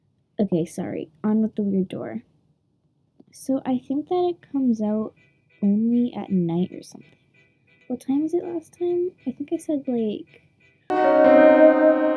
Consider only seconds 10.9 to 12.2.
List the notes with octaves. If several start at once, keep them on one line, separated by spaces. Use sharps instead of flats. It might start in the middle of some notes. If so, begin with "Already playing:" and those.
Already playing: D#4 F#4
C#4
C4